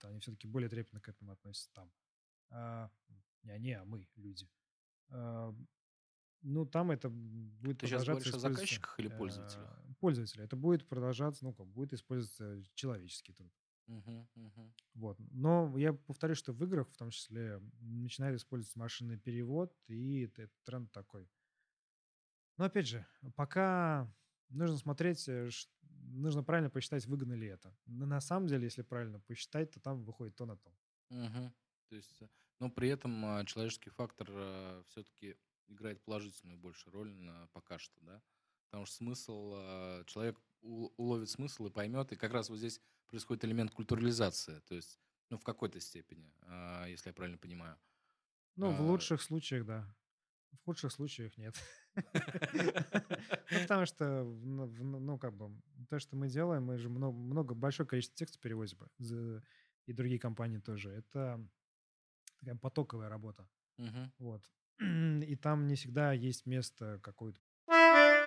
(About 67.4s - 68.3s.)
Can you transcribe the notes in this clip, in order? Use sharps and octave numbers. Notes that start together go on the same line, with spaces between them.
E4
D4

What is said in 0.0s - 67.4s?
Они все-таки более трепетно к этому относятся там. А, не они, а мы, люди. А, ну, там это будет Ты продолжаться говоришь о заказчиках или э, пользователях? Пользователи. Это будет продолжаться, ну, как будет использоваться человеческий труд. Мгм, мгм. Вот. Но я повторю, что в играх в том числе начинает использоваться машинный перевод, и это, тренд такой. Но опять же, пока нужно смотреть, э, нужно правильно посчитать, выгодно ли это. Но на самом деле, если правильно посчитать, то там выходит то на то. Мгм. То есть, э, но при этом а, человеческий фактор все-таки играет положительную больше роль на, пока что, да? Потому что смысл, человек уловит смысл и поймет, и как раз вот здесь происходит элемент культурализации, то есть, ну, в какой-то степени, а, если я правильно понимаю. Ну, в А. лучших случаях, да. В худших случаях нет. Ну, потому что, ну, ну, как бы, то, что мы делаем, мы же много, большое количество текста перевозим, и другие компании тоже. Это такая потоковая работа. Вот. И там не всегда есть место какому-то